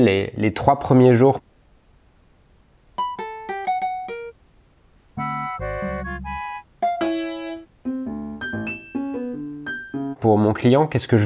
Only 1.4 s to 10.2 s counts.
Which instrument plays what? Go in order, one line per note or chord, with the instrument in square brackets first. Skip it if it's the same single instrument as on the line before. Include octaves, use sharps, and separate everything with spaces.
[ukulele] B5
A4
G4
F#5
F#5
A#4
[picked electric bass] D3 A3 C4 [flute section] F#5 B5 E6
[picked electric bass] G#1 [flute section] F#4 C5 D5
[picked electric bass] C#2 F#3 G3
[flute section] F4 C#6 G#6
G#5 B5
[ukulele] F5
[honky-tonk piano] E4 [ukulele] C#5 G#5
[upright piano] C4
D2
G6
A1
E7
C#4
B3
D3
G6
C#3